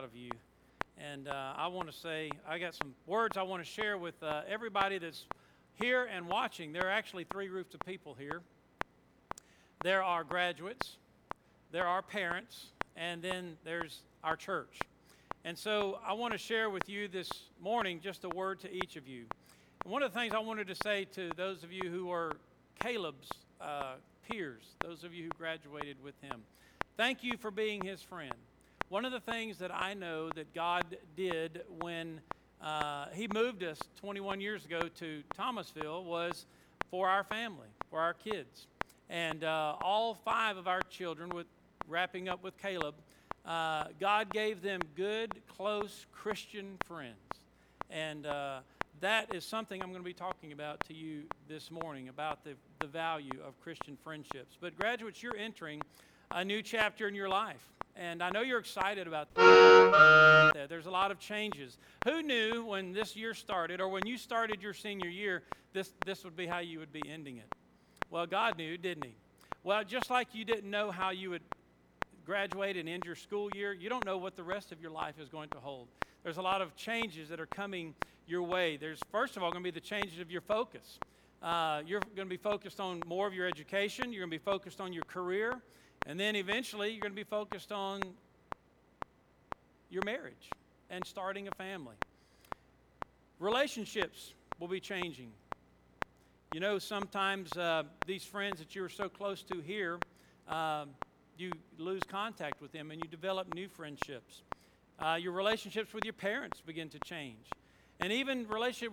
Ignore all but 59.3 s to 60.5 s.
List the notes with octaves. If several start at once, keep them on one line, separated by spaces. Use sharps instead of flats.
F#3 A#4
D#5 F6